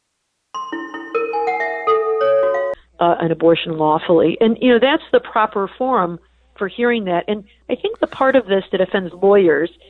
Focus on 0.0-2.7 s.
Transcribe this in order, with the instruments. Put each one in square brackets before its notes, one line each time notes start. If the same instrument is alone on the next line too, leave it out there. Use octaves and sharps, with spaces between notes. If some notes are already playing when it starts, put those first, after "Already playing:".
[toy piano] C6
E4
E4
A#4
G#5
F#5
E5
A4
C#5
F#4
F5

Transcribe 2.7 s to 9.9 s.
uh, an abortion lawfully. And you know that's the proper forum for hearing that. And I think the part of this that offends lawyers